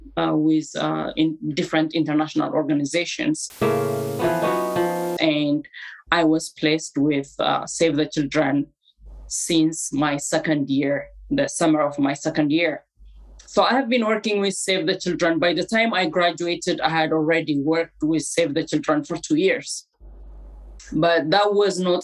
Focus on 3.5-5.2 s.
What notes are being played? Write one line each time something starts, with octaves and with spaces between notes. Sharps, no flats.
A2 C#3 A#3 E5
E3 F3 B3
F#3 B3 C#4 D#4
F3